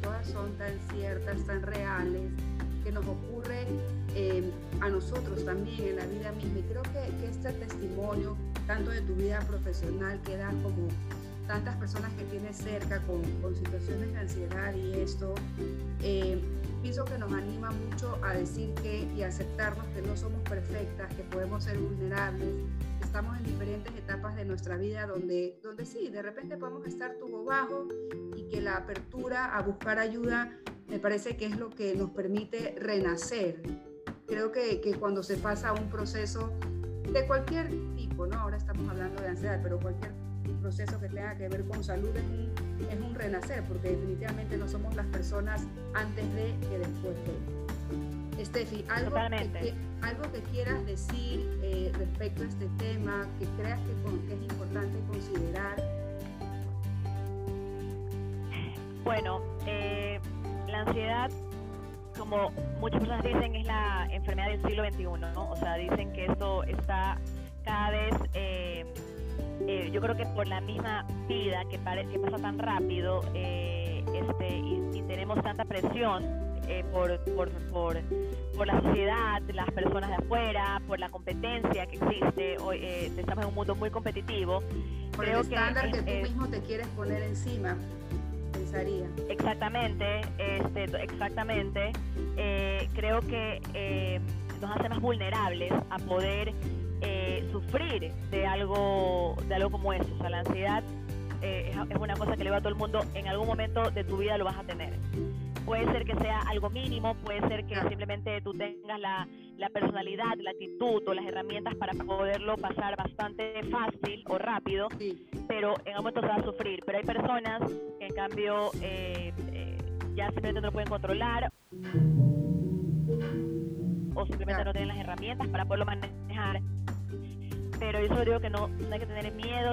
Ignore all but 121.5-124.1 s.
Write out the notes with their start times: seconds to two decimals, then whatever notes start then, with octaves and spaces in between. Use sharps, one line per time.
121.72 F#3
121.94 D#2
122.16 D3
122.40 F1
122.62 F#3
122.86 D#2
123.08 A#3
123.31 A2
123.53 F3
123.77 A#1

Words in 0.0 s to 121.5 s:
todas son tan ciertas, tan reales, que nos ocurre eh, a nosotros también en la vida misma. Y creo que, este testimonio tanto de tu vida profesional que das como tantas personas que tienes cerca con, con situaciones de ansiedad y esto, eh, pienso que nos anima mucho a decir que y aceptarnos que no somos perfectas, que podemos ser vulnerables, estamos en diferentes etapas de nuestra vida donde, donde sí, de repente podemos estar tubo bajo y que la apertura a buscar ayuda me parece que es lo que nos permite renacer. Creo que, que cuando se pasa un proceso de cualquier tipo, ¿no? Ahora estamos hablando de ansiedad, pero cualquier proceso que tenga que ver con salud es un, es un renacer, porque definitivamente no somos las personas antes de que después de. Estefi, algo, que, algo que quieras decir eh, respecto a este tema, que creas que, que es importante considerar. Bueno, eh, la ansiedad como muchas personas dicen, es la enfermedad del siglo XXI, ¿no? O sea, dicen que esto está cada vez, eh, eh, yo creo que por la misma vida que, que pasa tan rápido eh, este, y, tenemos tanta presión por, por, por, por, la sociedad, las personas de afuera, por la competencia que existe, hoy estamos en un mundo muy competitivo. Por creo el estándar que, que tú mismo te quieres poner encima. Exactamente, este, exactamente. Eh, creo que eh, nos hace más vulnerables a poder eh, sufrir de algo, de algo como eso. O sea, la ansiedad es, una cosa que le va a todo el mundo. En algún momento de tu vida lo vas a tener. puede ser que sea algo mínimo, puede ser que simplemente tú tengas la, la, personalidad, la actitud o las herramientas para poderlo pasar bastante fácil o rápido, pero en algún momento se va a sufrir. Pero hay personas que en cambio eh, eh, ya simplemente no lo pueden controlar